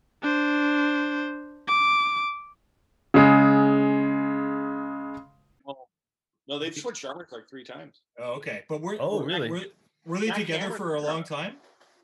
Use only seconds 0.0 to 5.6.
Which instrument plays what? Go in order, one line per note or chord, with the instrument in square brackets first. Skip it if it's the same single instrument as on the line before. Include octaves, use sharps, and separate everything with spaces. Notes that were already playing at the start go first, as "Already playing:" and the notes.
[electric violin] D4 C5
D6
[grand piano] C#3 G#3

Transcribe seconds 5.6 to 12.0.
Well, No, they've switched drummers like three times. Oh, okay, but we're Oh, were- really? Were, were they Matt together Cameron- for a long time?